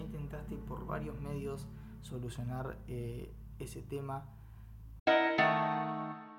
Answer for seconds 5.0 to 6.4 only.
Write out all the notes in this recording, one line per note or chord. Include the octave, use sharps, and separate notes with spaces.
E4 A#4 D#5 F#5
D#3 A3 F#5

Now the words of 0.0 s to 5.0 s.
intentaste por varios medios solucionar eh, ese tema,